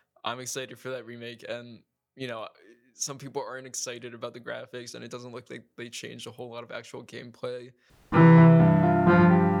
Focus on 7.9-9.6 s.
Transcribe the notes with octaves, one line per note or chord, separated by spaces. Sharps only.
C3 E3
E4
G2
F4
G2 F3
G4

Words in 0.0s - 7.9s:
I'm excited for that remake and you know some people aren't excited about the graphics and it doesn't look like they changed a whole lot of actual gameplay